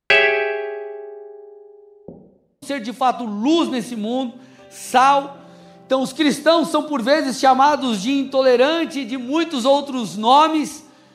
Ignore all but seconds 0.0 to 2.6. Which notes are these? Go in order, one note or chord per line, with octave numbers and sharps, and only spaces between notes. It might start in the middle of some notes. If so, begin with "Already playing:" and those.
G4 G#4 C#5 E5